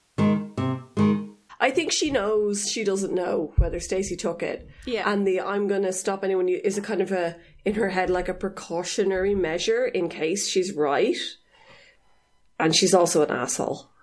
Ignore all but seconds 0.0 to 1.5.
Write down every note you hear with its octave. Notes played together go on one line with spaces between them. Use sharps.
D#3 G#3
C3
D#3 G#3